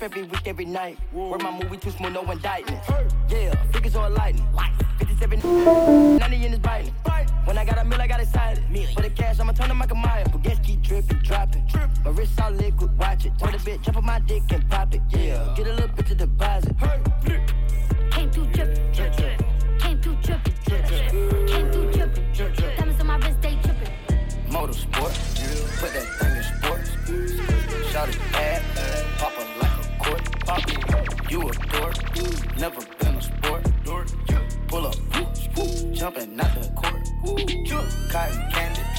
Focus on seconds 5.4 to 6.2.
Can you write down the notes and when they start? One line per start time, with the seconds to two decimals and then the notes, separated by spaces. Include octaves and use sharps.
5.44 F4
5.66 E4
5.87 D4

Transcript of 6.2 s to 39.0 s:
90 in his biting. When I got a meal, I got excited. For the cash, I'ma turn to Michael Myers. But guess keep dripping, dropping. My wrist all liquid, watch it. Told a bitch, jump on my dick and pop it. Yeah, get a little bit to deposit. Through never been a sport. Pull up, jumping out the court. Cotton candy,